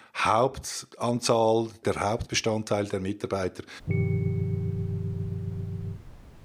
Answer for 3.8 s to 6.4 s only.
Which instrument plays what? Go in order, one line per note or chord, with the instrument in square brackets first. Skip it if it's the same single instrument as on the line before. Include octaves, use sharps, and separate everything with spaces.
[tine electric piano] G2 B2 D#3 F3 G4 C#7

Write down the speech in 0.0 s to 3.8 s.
Hauptanzahl, der Hauptbestandteil der Mitarbeiter